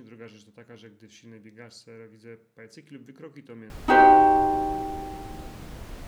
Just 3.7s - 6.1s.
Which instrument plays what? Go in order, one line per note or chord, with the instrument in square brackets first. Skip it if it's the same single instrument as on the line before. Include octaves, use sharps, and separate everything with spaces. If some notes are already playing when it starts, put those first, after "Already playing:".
[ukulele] D#4 F#4 G4 C5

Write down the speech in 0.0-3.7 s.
Druga rzecz to taka, że gdy w silnej biegaczce widzę pajacyki lub wykroki, to mnie